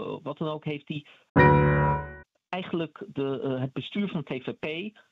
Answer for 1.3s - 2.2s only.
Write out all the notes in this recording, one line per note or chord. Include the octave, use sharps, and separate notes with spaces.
F#1 D2 B4 F#6 A#6 D7